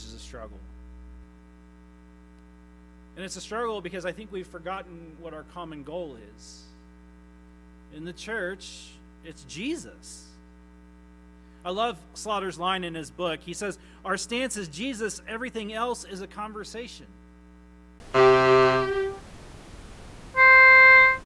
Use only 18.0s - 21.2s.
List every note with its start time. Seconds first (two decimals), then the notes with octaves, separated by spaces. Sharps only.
18.14 C3 G4
20.37 C5